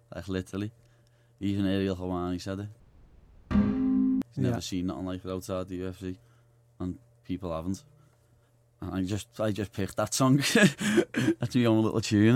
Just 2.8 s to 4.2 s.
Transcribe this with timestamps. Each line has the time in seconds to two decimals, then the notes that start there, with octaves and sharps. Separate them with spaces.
3.51 G#3 C4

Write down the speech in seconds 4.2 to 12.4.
He's Yeah. never seen nothing like it outside the UFC, and people haven't. And I just I just picked that song. That's my own little tune.